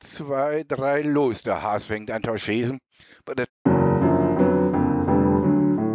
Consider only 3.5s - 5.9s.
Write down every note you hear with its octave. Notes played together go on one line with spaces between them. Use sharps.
F#1 E2 C#3 F#3
F#1 F#2 D3 F3
F2 D3 F#3 B3
F#1 F2 D3
F1 F2 D3 G3 B3
D2 D3 F#3
A2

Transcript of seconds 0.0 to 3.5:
zwei, drei, los. Der Has fängt an zu schäsen, bei der